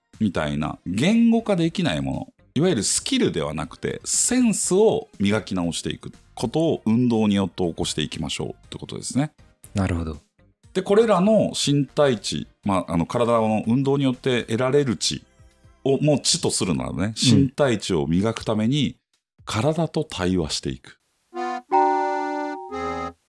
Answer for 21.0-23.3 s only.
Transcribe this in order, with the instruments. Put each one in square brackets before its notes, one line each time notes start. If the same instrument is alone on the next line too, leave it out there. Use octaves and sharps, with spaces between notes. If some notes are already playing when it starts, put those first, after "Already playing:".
[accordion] B3 F4
[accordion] D4 [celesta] F#4 G5 A#5
[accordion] E2 C4 G#4